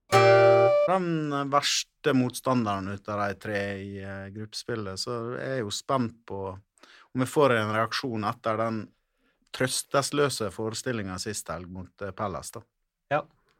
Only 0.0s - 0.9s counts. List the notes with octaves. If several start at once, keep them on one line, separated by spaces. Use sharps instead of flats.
A#2 G4 D5 E5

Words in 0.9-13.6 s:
den verste motstanderen ut av de tre i gruppespillet, så jeg er jo spent på om vi får en reaksjon etter den trøstesløse forestillinga sist helg mot Pellas, da. Ja.